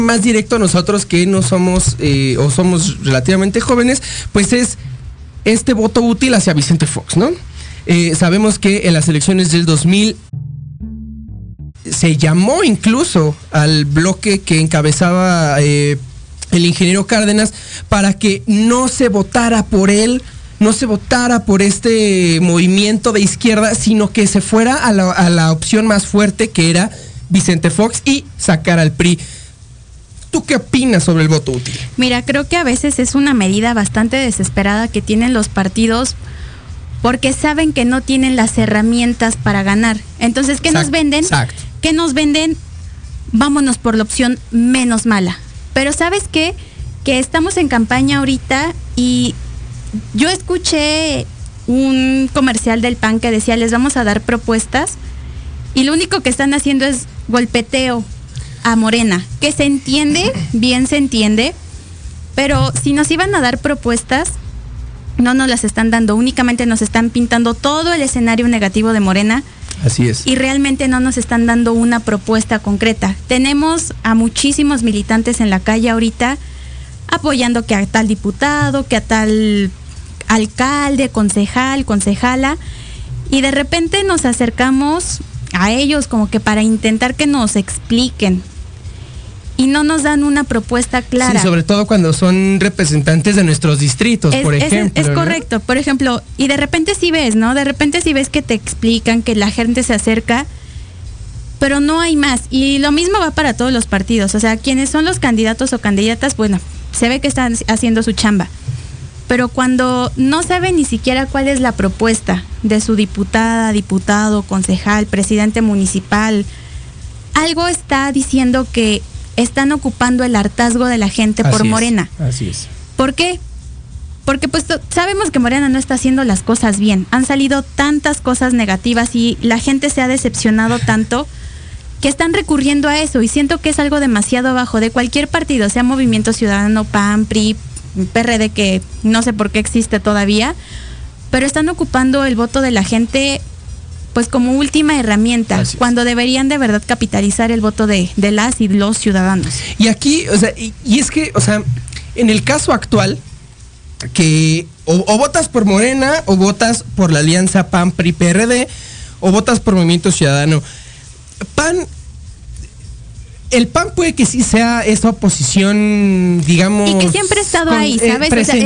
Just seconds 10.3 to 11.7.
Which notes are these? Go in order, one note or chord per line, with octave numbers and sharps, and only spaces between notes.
E1 B2 D3
C#2 A3
A#1 G#2
D2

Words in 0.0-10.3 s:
más directo nosotros que no somos eh, o somos relativamente jóvenes, pues es este voto útil hacia Vicente Fox, ¿no? Eh, sabemos que en las elecciones del 2000